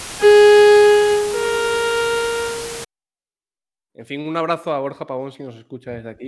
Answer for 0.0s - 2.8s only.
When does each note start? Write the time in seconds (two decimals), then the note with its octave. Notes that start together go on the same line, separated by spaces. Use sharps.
0.20 G#4
1.34 A#4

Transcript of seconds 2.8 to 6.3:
En fin, un abrazo a Borja Pavón si nos escucha desde aquí.